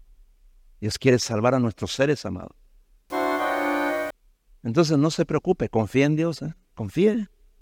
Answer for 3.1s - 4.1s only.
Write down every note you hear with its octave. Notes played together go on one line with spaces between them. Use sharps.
D4 E4 F#4 C5 C6 C#6
D4 F4 B4 C#5 D#5 G5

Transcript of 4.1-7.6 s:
Entonces no se preocupe, confíe en Dios, ¿eh? confíe